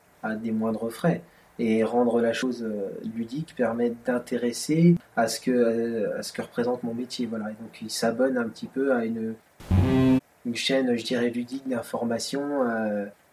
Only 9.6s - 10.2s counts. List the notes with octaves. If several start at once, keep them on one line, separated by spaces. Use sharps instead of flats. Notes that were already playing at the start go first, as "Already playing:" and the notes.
F#2
E3
C3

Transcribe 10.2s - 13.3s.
une chaîne, je dirais, ludique d'information. Euh,